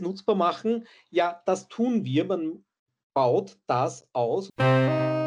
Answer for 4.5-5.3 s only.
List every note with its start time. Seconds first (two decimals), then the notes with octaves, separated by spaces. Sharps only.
4.59 C3 C4
4.88 D#4